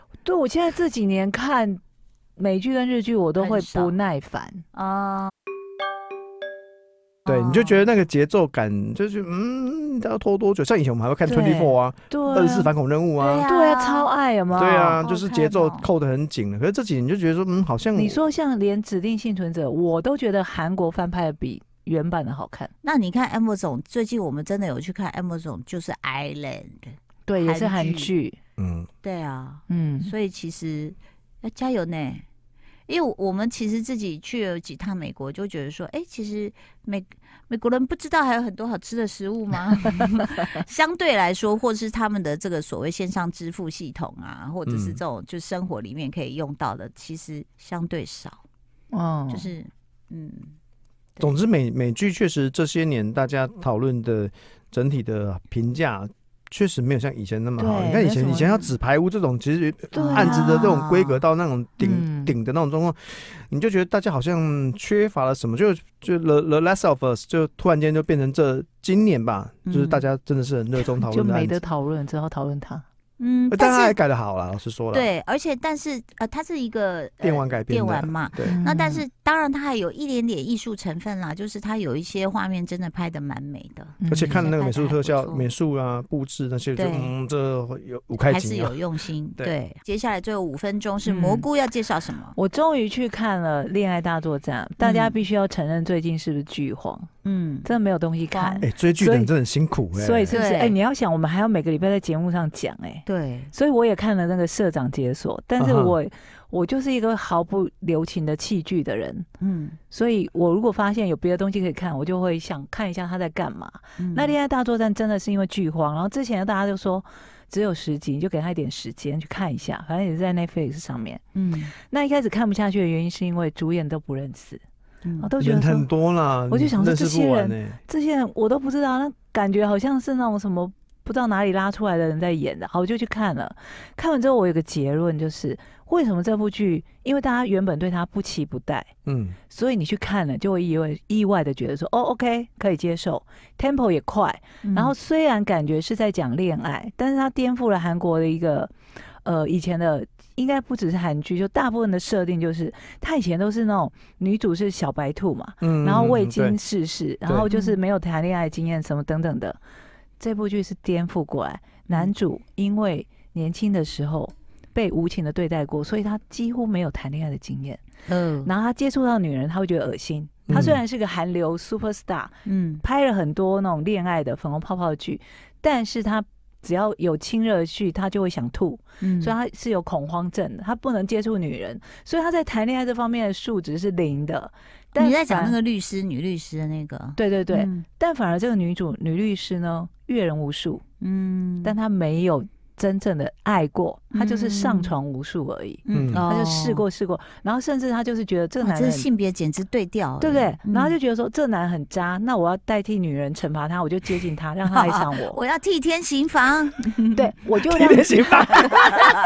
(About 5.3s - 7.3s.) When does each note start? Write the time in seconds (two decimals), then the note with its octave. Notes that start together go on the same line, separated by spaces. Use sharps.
5.47 G4
5.80 D5 G5 D6 G6
6.11 G4
6.42 D5